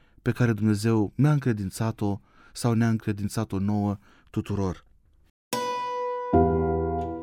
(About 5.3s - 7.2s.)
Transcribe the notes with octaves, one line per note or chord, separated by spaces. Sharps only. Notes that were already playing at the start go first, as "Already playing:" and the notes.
B4
E2 G4 F5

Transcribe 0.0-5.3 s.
pe care Dumnezeu mi-a încredințat-o sau ne-a încredințat-o nouă tuturor.